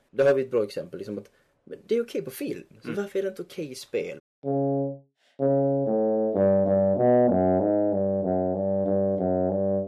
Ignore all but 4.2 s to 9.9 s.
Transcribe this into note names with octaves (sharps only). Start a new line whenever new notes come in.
C#3
C#3
A2
G2
G2
B2
F#2
G#2
G2
F#2
G2
G2
F#2
G2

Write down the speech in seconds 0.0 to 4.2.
Där har vi ett bra exempel. Liksom att, men det är okej på film. Så varför är det inte okej i spel?